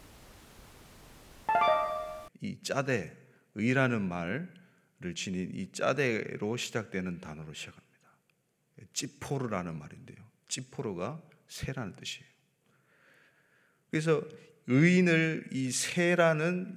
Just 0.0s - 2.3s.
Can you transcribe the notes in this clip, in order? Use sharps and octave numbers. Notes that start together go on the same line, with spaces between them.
A5
F5
D6
D#5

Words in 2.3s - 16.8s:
이 짜대 의라는 말을 지닌 이 짜대로 시작되는 단어로 시작합니다. 찌포르라는 말인데요. 찌포르가 새라는 뜻이에요. 그래서 의인을 이 새라는